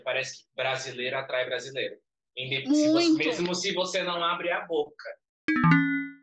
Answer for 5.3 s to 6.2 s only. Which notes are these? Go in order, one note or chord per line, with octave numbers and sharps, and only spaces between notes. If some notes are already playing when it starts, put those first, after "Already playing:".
D#4
B3
E3
C#4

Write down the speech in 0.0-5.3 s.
Parece que brasileiro atrai brasileiro. Se você, mesmo se você não abre a boca.